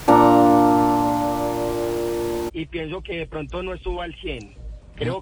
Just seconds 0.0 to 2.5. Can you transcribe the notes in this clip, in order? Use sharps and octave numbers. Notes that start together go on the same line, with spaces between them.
A#2 D4 A#5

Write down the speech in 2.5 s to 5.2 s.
y pienso que de pronto no estuvo al 100. Creo